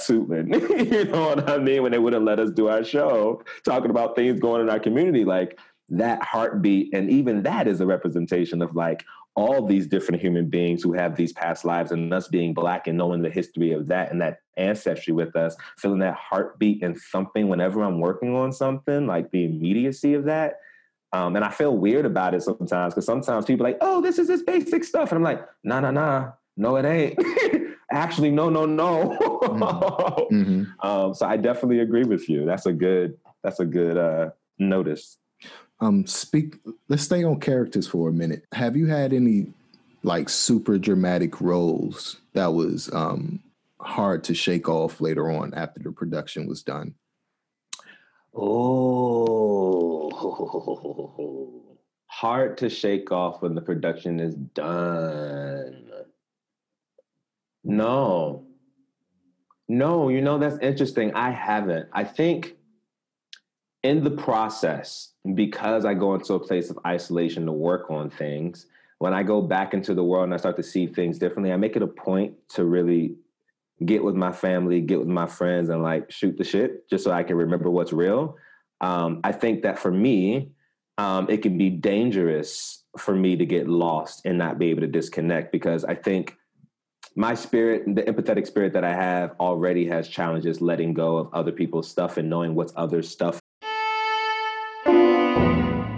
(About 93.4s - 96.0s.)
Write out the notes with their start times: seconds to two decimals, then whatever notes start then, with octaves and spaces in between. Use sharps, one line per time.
93.65 A4
94.86 B3 C4 D4 F4
95.36 B1 E2 A2